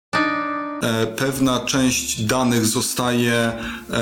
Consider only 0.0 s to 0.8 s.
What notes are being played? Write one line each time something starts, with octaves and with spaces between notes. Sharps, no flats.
D4 D#4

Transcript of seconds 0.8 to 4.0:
pewna część danych zostaje